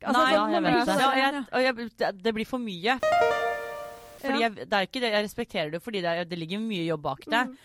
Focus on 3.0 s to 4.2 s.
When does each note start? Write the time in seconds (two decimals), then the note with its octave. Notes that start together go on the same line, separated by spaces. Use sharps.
3.03 D#5
3.12 F5
3.21 A#4
3.31 D5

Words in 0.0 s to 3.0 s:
Altså, Nei, sånn, ja, jeg sånn Ja, jeg, jeg, det, blir for mye.